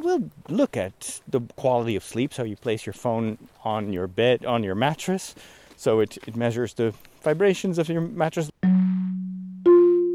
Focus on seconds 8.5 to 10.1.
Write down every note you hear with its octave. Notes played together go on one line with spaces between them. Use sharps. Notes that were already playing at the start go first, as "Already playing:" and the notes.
F#3
F4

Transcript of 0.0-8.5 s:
will look at the quality of sleep. So you place your phone on your bed, on your mattress. So it, it measures the vibrations of your mattress,